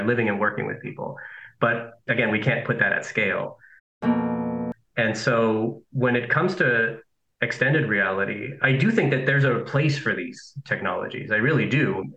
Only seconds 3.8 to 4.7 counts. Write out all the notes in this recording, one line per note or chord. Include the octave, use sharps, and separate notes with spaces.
F2 B2 A#3